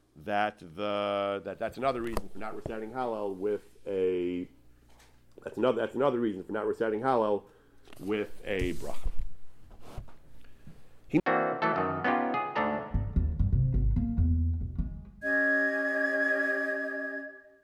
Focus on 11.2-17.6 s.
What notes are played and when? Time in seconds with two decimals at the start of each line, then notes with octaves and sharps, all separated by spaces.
11.26 E3 A#3 C4 D4 F#4
11.62 E3 F#3 A3 A4
11.76 F#2 D#3
12.04 B3 C#4 D#4 F4 G4
12.34 G#4
12.56 D2 G#2 D3 D4 A4 A#5
12.94 G#2
13.16 D#2
13.39 G2
13.52 C3
13.74 G#1
13.96 A#3
14.18 E2
14.61 B2
14.79 G#3
15.22 C#4 G4 D#5 G#6